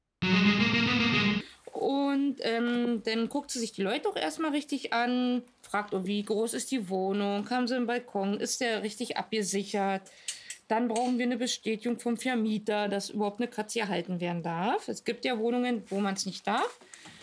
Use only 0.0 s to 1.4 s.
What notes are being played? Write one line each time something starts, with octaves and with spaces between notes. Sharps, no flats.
F#3
G#3
G#3
A#3
A#3
B3
A#3
G#3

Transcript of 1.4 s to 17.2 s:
Und ähm, dann guckt sie sich die Leute auch erstmal richtig an, fragt, oh, wie groß ist die Wohnung, haben sie einen Balkon, ist der richtig abgesichert. Dann brauchen wir eine Bestätigung vom Vermieter, dass überhaupt eine Katze erhalten werden darf. Es gibt ja Wohnungen, wo man es nicht darf.